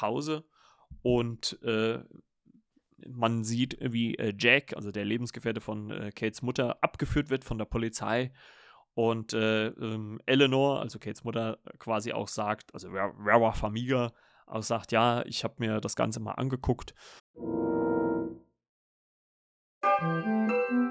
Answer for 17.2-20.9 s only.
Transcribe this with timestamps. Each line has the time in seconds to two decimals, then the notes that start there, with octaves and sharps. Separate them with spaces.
17.38 B1 F2 A#2 E3 E4 A#4
19.83 G4 C5 D5 G5
20.00 E3
20.24 A3
20.49 B4 E6
20.70 B3